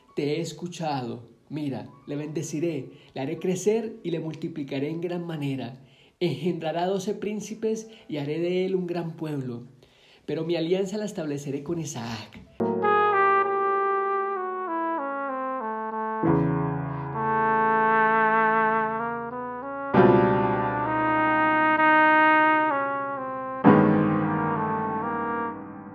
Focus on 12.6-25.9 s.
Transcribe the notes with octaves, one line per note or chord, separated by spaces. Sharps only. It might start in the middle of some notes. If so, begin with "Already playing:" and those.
Already playing: A2 F#3 A#3
G#4
G4
G4
F#4
E4
C#4
C4
A3
A3
E2 C#3 E3
A3
A#3
B3
C#4
C#2 B2 G3 C4 D4 F4
D#4
D#4
C#4
C4
A1 G2 D#3 G#3 B3 C#4
C4
A#3
A3
A#3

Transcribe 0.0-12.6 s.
te he escuchado. Mira, le bendeciré, le haré crecer y le multiplicaré en gran manera. Engendrará doce príncipes y haré de él un gran pueblo. Pero mi alianza la estableceré con Isaac,